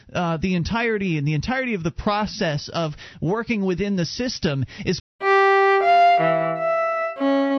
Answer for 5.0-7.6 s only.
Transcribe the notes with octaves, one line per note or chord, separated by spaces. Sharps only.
G4
F5
E3
E5
C#4